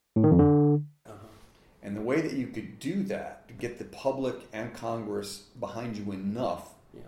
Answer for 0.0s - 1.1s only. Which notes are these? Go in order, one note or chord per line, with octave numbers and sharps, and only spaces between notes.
A2
D#3
F2
D3